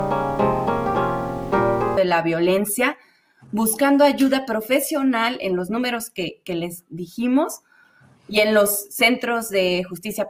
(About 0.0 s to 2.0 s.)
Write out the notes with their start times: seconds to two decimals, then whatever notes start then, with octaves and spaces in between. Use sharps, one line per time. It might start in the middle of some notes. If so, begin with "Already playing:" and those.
Already playing: C#3 G3 D#4
0.11 A#3 C#4
0.39 C3 F3 G#3 C4
0.67 A#3 C#4
0.86 G4
0.95 C3 F3 C#4 F4
1.52 A#2 G3 G4 A#4
1.80 G#4 C5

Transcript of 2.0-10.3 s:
de la violencia buscando ayuda profesional en los números que, les dijimos y en los centros de justicia